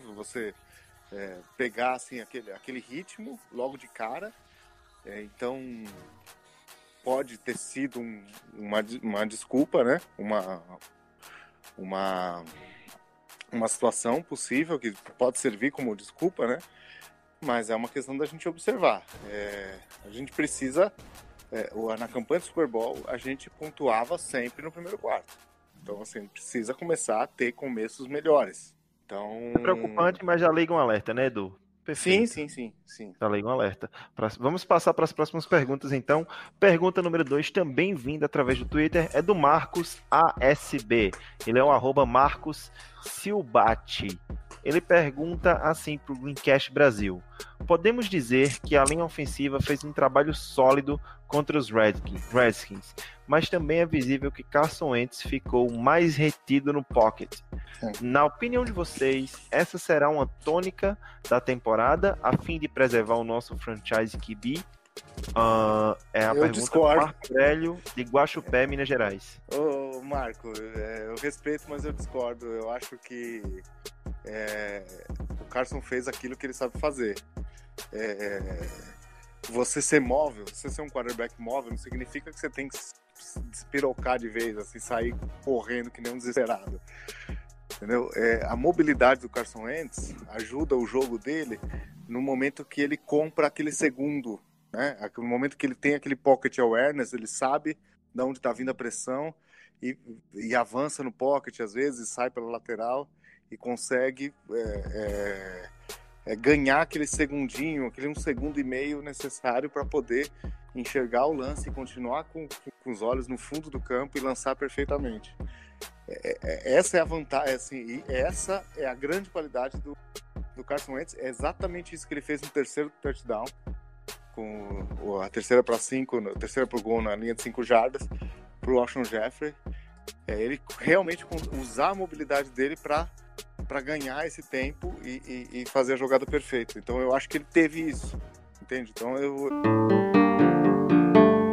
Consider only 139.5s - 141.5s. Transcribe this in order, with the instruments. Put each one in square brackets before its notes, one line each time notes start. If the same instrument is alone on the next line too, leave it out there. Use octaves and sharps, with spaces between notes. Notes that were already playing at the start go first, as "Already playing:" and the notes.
Already playing: [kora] D4
A2
G3
G2 A#3
D3 F3
G2
D3 F3
G2 A3